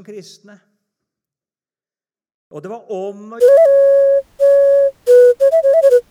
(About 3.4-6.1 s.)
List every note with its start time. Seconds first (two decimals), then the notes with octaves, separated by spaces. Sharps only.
3.41 B4
3.48 C#5
3.57 E5
3.65 C#5
4.40 C#5
5.07 B4
5.40 C#5
5.52 E5
5.63 C#5
5.74 E5
5.82 C#5
5.91 B4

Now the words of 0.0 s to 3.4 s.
kristne. Og det var om å